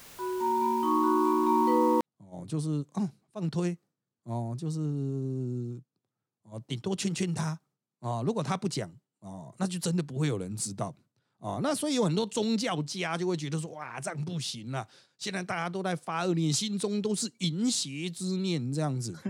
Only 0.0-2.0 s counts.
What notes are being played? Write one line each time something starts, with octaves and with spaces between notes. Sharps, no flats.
F#4 B5
A#3 A#5
A#3 B5
D#4 C#6
F#4 B5
A#3 B5
A#3 A#5
D#4 B4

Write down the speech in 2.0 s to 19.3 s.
哦，就是啊，放推，哦，就是哦，顶多劝劝他啊。如果他不讲哦，那就真的不会有人知道啊。那所以有很多宗教家就会觉得说，哇，这样不行啊！现在大家都在发恶念，心中都是淫邪之念，这样子